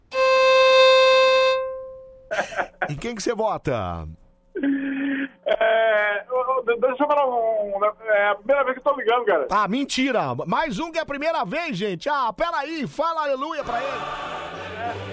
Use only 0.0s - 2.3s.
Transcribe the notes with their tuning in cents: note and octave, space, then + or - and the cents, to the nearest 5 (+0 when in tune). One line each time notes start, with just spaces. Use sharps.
C5 +0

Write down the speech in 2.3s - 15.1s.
Em quem que você vota? É, deixa eu falar um. É a primeira vez que eu tô ligando, cara. Ah, mentira! Mais um que é a primeira vez, gente! Ah, pera aí, fala aleluia pra ele!